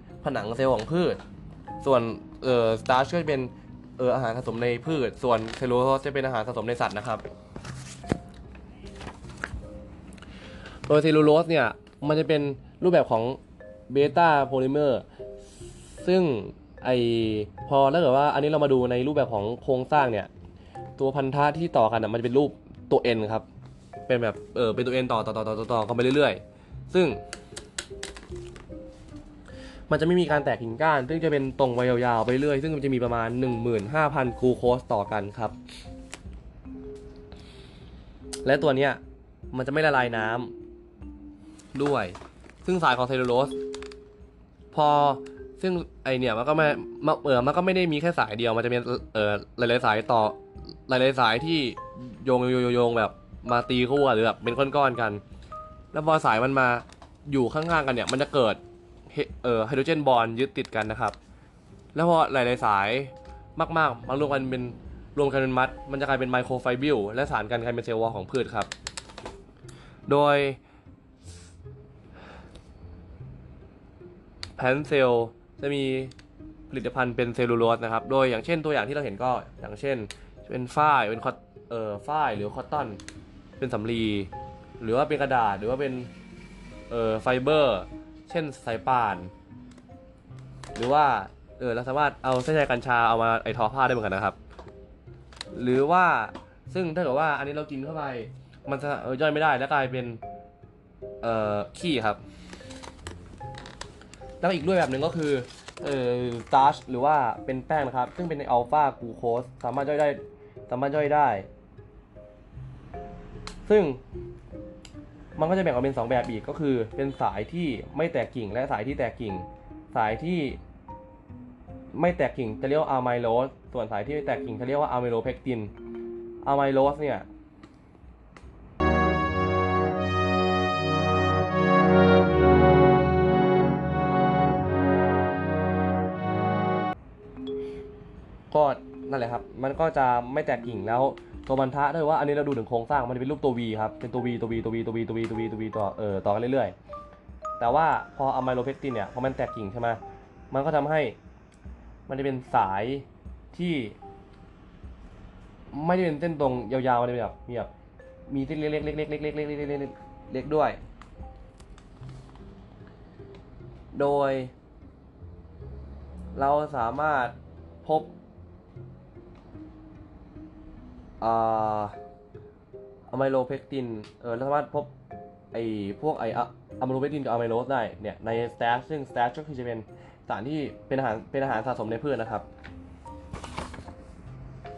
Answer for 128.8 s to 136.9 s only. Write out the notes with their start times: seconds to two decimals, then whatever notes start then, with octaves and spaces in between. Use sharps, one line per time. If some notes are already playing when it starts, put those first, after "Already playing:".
Already playing: D#2 D#3 F#3 C#5
129.16 F#2 D#3 F#3
129.92 F#2 F#3 D#5
130.69 F#2 D#3 F#3
131.45 F#2 D#3 F#3 C#5
131.84 A#4
132.22 D#2 C#3 F#3 F#4
132.99 D#2 C#3 F#3
133.75 D#2 C#3 F#3 F#4
134.52 F#2 C#3 F#3 D#4
135.29 F#2 D#3 F#3
136.05 G#2 D#3 F#3 F#4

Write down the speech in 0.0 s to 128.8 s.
ผนังเซลล์ของพืชส่วน เอ่อ starch ก็จะเป็น เอ่ออาหารสะสมในพืช ส่วนเซลลูโลสจะเป็นอาหารสะสมในสัตว์นะครับโดยเซลลูโลสเนี่ยมันจะเป็นรูปแบบของเบต้าโพลิเมอร์ซึ่งไอพอถ้าเกิดว่าอันนี้เรามาดูในรูปแบบของโครงสร้างเนี่ยตัวพันธะที่ต่อกันอะมันจะเป็นรูป ตัว N ครับ เป็นแบบเออเป็นตัว N ต่อต่อต่อต่อต่อต่อเข้าไปเรื่อยๆ ซึ่ง มันจะไม่มีการแตกกิ่งก้าน ซึ่งจะเป็นตรงไปยาวๆไปเรื่อยซึ่งมันจะมีประมาณ 15,000 กลูโคสต่อกันครับ และตัวเนี้ยมันจะไม่ละลายน้ำด้วยซึ่งสายของเซลลูโลสพอซึ่งไอเนี่ยมันก็ไม่มเออมันก็ไม่ได้มีแค่สายเดียวมันจะเป็นเออหลายๆสายต่อหลายๆสายที่โยงโยงโยงโยงแบบมาตีคู่หรือแบบเป็นก้อนๆกันแล้วพอสายมันมาอยู่ข้างๆกันเนี่ย มันจะเกิดเฮเออไฮโดรเจนบอลยึดติดกันนะครับแล้วพอหลายๆสายมากๆมารวมกันเป็นรวมกันเป็นมัด มันจะกลายเป็นไมโครไฟบิลและสารกันกลายเป็นเซลล์วอลของพืชครับโดย plant cell จะมีผลิตภัณฑ์เป็นเซลลูโลสนะครับ โดยอย่างเช่นตัวอย่างที่เราเห็นก็อย่างเช่น เป็นฝ้ายเป็น cot- เอ่อฝ้ายหรือ cotton เป็นสำลีหรือว่าเป็นกระดาษหรือว่าเป็นเอ่อไฟเบอร์เช่นสายป่านหรือว่าเออเราสามารถเอาเส้นใยกัญชาเอามาไอทอผ้าได้เหมือนกันนะครับหรือว่าซึ่งถ้าเกิดว่าอันนี้เรากินเข้าไปมันจะย่อยไม่ได้แล้วกลายเป็นเอ่อขี้ครับแล้วอีกด้วยแบบหนึ่งก็คือเอ่อตาชหรือว่าเป็นแป้งนะครับ ซึ่งเป็นในอัลฟากูโคสสามารถย่อยได้สามารถย่อยได้ซึ่ง มันก็จะแบ่งออกเป็น 2 แบบอีกก็คือ เป็นสายที่ ไม่แตกกิ่ง และสายที่แตกกิ่งสายที่ไม่แตกกิ่งจะเรียกว่าอะไมโลสส่วนสายที่แตกกิ่งจะเรียกว่าอะไมโลเพกตินอะไมโลสเนี่ย